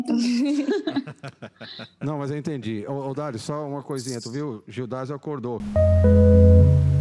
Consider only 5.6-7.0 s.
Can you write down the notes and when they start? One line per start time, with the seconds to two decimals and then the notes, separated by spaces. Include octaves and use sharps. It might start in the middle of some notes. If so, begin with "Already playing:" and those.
Already playing: G#3
5.76 F2 D#5
6.04 G#3 B4
6.32 F2
6.60 C#3